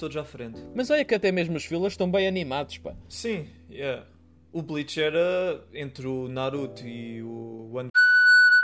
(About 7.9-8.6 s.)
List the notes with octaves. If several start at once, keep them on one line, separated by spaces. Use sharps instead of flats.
F#6